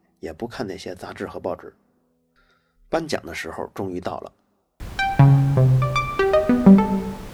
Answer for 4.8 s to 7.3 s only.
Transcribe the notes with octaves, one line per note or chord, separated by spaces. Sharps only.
G5
C#3
C3
D5
D6
G4
D#5
B3
G3
A4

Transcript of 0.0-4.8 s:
也不看那些杂志和报纸。颁奖的时候终于到了，